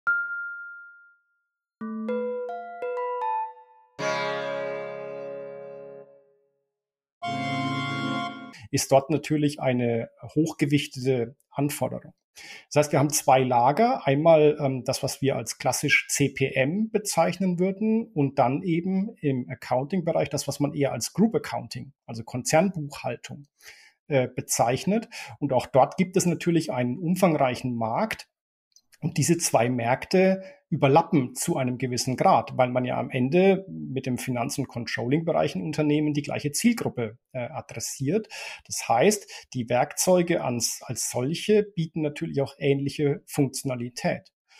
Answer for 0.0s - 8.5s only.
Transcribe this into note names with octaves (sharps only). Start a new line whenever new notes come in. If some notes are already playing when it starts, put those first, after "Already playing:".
F6
A3
B4
F5
B4
B5
A5
C#3 F3 G#3
A2 C#3 C4 F5 C6 C#6